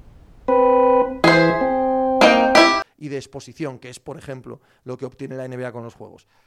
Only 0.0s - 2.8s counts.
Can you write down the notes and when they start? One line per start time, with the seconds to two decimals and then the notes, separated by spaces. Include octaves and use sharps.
0.48 C4 B4
1.24 E3 G#4 C5 E5
1.61 C4
2.21 A#3 D#4 G5
2.55 E4 G4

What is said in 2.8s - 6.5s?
y de exposición, que es, por ejemplo, lo que obtiene la NBA con los juegos?